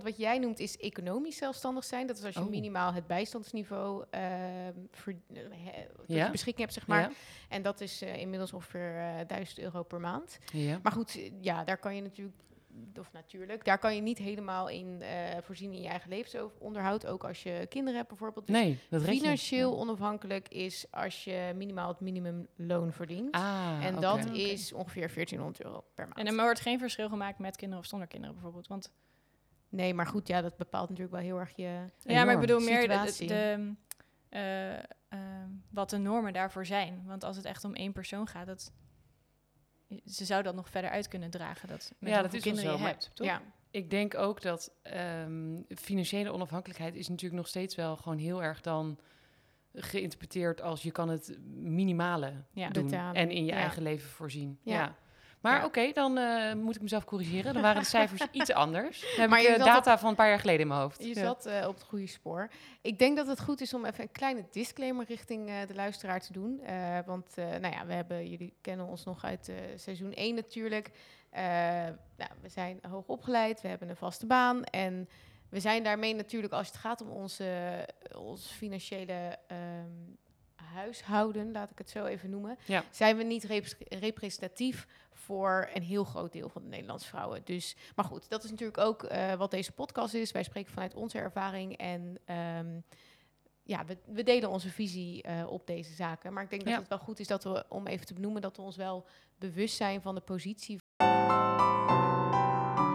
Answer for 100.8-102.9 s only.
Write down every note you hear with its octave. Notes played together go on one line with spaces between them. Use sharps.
A1 A2 G3 C4 F#5 A5
C6 E6
B5 D6
C2 C3 F#3 B3 A5 C6
G5 B5
D3 F#3 B5 D6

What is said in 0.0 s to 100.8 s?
wat jij noemt is economisch zelfstandig zijn. Dat is als je Oh. minimaal het bijstandsniveau eh, he- je beschikking hebt, zeg maar. En dat is eh, inmiddels ongeveer eh 1000 euro per maand. Maar goed, eh, ja, daar kan je natuurlijk, of natuurlijk, daar kan je niet helemaal in eh, voorzien in je eigen levensonderhoud. Ook als je kinderen hebt bijvoorbeeld. Dus Nee, dat red je. financieel onafhankelijk is als je minimaal het minimumloon verdient. Ah, en dat is ongeveer 1400 euro per maand. En er wordt geen verschil gemaakt met kinderen of zonder kinderen bijvoorbeeld. Want Nee, maar goed, ja, dat bepaalt natuurlijk wel heel erg je... Ja, maar ik bedoel meer de, Situatie. de, eh, ehm, wat de normen daarvoor zijn. Want als het echt om één persoon gaat, dat, ze zou dat nog verder uit kunnen dragen. Dat met Ja, dat is wel kinderen zo, je hebt, toch? Ja, Ik denk ook dat ehm, financiële onafhankelijkheid is natuurlijk nog steeds wel gewoon heel erg dan geïnterpreteerd als je kan het minimale Ja. doen Betalen, en in je ja. eigen leven voorzien. Ja. Maar Ja. oké, dan eh, moet ik mezelf corrigeren. Dan waren de cijfers iets anders. Dan heb Maar ik je eh, data van een paar jaar geleden in mijn hoofd. je Ja. zat eh, op het goede spoor. Ik denk dat het goed is om even een kleine disclaimer richting de luisteraar te doen. Want nou ja, we hebben, jullie kennen ons nog uit seizoen 1 natuurlijk. Nou, we zijn hoog opgeleid, we hebben een vaste baan. En we zijn daarmee natuurlijk, als het gaat om onze, onze financiële ehm, huishouden, laat ik het zo even noemen, Ja. zijn we niet rep- representatief voor een heel groot deel van de Nederlandse vrouwen. Dus, maar goed, dat is natuurlijk ook eh, wat deze podcast is. Wij spreken vanuit onze ervaring en ehm, ja, we, we delen onze visie eh, op deze zaken. Maar ik denk dat het wel goed is dat we, om even te benoemen, dat we ons wel bewust zijn van de positie